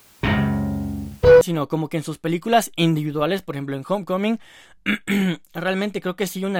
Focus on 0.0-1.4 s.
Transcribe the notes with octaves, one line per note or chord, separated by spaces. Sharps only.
C#2 F#2 C3
D1 D#2 B4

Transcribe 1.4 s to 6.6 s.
sino como que en sus películas individuales, por ejemplo en Homecoming, realmente creo que sigue una